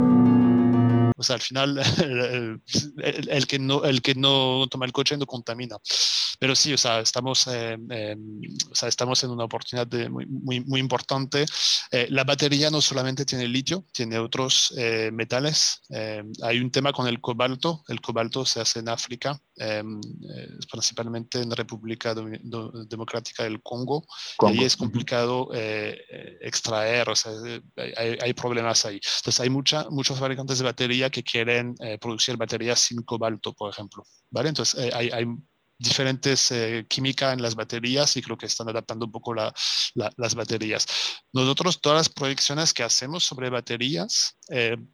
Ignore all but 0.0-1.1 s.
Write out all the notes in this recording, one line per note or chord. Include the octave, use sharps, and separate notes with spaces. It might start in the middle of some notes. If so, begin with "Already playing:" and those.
Already playing: F#2 D3 F#3 B3
A#2
C#4
A#2
A#2
A#2
A#2